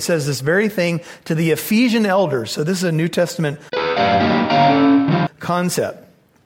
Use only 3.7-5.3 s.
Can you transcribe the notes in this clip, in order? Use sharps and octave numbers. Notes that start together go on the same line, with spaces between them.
G#4 B4
F#2 A2 D#3 G4 D5 F5
F#3 G3 A#3 D#4 G4
D3 B3 C#5 F5 G5 A#5
C#4 A4
D#3 F3 G3 F4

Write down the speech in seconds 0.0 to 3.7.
says this very thing to the Ephesian elders. So this is a New Testament